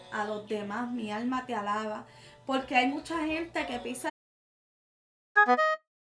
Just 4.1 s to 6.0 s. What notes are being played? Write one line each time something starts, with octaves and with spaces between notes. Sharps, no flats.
G#4
B3
D#5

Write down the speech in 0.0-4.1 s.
a los demás. Mi alma te alaba. Porque hay mucha gente que pisa